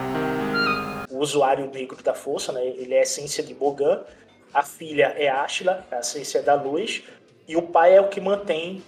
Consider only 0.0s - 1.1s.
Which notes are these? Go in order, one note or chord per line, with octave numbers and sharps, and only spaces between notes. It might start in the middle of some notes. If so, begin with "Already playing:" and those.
Already playing: C2 C3
D#3
G#3
F6
G1 D#6